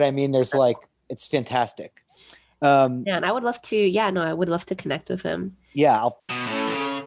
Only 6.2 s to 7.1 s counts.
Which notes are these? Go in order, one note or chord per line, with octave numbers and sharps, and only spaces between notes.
B2
A2 C#4 A4 C#5
E3
C#3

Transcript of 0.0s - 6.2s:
I mean? There's like it's fantastic. Um yeah, and I would love to. Yeah, no, I would love to connect with him. Yeah, I'll